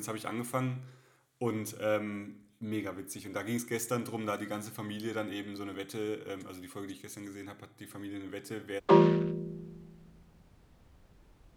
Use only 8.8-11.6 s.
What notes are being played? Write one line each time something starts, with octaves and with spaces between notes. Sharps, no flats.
E3 G3 A3 F4 G4 C#5